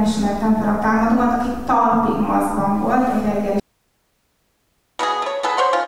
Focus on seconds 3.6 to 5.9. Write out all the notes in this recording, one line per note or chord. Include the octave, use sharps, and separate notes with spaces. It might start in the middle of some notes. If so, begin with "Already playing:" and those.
B2 B3 F#4 G#4
A3 C#5
B3 G#4 A4 B4
C5 C#5 F#5 C6
D#3 C#4 F4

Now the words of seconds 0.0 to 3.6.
ismertem fel a támadómat, aki talpig mazban volt, egy reggeli